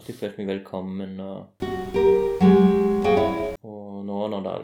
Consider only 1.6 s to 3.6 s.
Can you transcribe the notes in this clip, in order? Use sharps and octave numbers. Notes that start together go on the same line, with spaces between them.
F#4
G4 A#4
F#3 G#3 G4
F#4 G#4 C5 F5 G5
E4 C#5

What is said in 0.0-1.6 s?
alltid følt meg velkommen. Og,